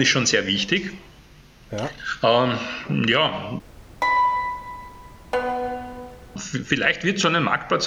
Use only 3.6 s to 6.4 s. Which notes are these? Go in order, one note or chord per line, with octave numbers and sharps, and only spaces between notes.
B5
B3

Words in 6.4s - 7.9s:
vielleicht wird es so einen Marktplatz